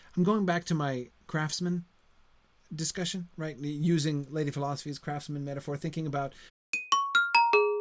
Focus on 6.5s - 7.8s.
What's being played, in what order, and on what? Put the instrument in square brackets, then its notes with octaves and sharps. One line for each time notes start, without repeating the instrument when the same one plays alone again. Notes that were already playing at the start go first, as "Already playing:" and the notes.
[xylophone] D#7
C#6
F6
A#5
G#4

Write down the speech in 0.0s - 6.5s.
I'm going back to my craftsman discussion, right? Using Lady Philosophy's craftsman metaphor, thinking about